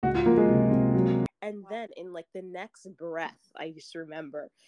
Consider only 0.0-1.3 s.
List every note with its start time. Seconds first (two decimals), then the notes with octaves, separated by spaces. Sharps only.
0.03 C#2 F#4
0.15 F4
0.26 F3 A#3
0.37 G#3
0.49 C3
0.71 C3
0.94 F#3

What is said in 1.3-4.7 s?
and wow. then in like the next breath i just remember